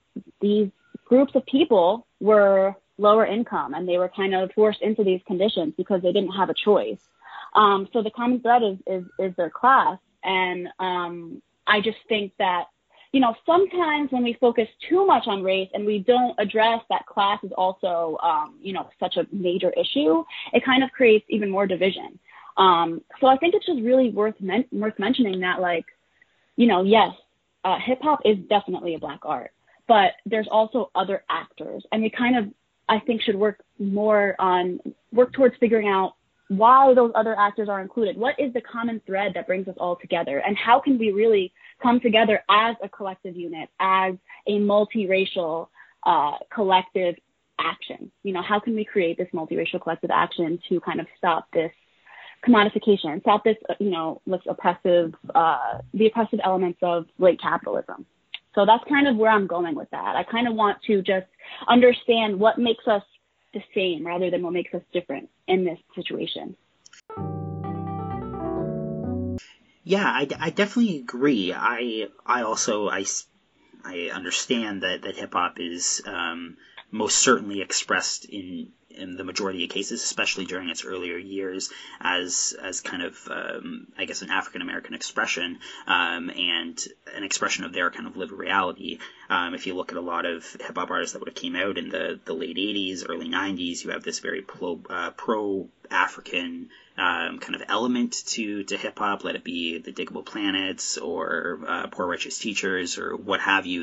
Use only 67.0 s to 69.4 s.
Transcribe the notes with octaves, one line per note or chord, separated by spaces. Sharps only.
A4
G2 D#3 F#3 G4
G2 E3 G4
G4
G4
A4
C2 B2 F#3 G4
A4
G4
E4
F#4
D#2 D#3 F#3 A3
F#2 F#3 B3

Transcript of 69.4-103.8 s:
Yeah, I, I definitely agree. I I also I, I understand that that hip hop is um, most certainly expressed in in the majority of cases, especially during its earlier years, as as kind of um, I guess an African American expression um, and an expression of their kind of lived reality. Um, if you look at a lot of hip hop artists that would have came out in the the late '80s, early '90s, you have this very pro, uh, pro African um, kind of element to to hip hop. Let it be the Digable Planets or uh, Poor Righteous Teachers or what have you.